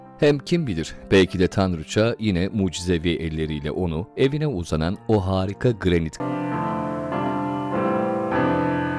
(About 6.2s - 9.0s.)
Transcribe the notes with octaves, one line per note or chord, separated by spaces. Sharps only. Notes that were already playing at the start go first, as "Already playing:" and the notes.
Already playing: C3 F3 B3 D4 F4
F2 D3 A3 C4 E4
C3 G3 D4 F4
A2 E3 G3 C4 F4
F2 C3 E3 B3 D4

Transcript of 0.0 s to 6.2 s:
Hem kim bilir belki de Tanrıça yine mucizevi elleriyle onu evine uzanan o harika granit